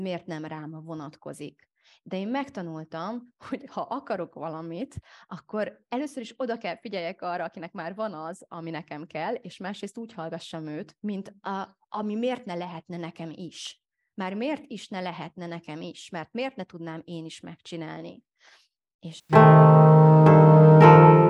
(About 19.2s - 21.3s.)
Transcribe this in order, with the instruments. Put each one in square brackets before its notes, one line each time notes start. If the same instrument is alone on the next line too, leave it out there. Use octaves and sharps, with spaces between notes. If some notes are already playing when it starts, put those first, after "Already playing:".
[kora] C3 A3 [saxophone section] D#3
[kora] G2 A4
F3 A4 A#4